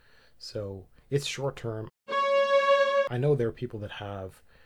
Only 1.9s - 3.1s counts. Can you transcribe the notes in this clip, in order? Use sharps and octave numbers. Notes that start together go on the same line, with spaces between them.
C#5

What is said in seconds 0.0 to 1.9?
So it's short term.